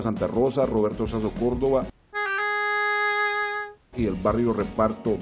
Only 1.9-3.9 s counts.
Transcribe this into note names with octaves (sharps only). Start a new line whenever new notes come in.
G#4
G4
G#4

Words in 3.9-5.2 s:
y el barrio Reparto